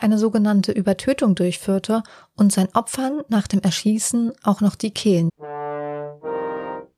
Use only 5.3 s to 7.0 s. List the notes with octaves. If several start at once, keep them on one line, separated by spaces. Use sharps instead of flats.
D3
C2 F2 D#3 C4 A#4